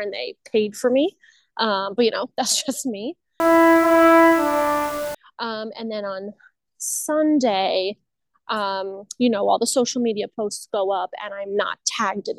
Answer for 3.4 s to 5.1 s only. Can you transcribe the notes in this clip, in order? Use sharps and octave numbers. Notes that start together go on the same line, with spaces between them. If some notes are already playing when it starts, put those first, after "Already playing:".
Already playing: E4
E4
D4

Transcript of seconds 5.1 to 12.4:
Um, and then on Sunday, um, you know, all the social media posts go up and I'm not tagged in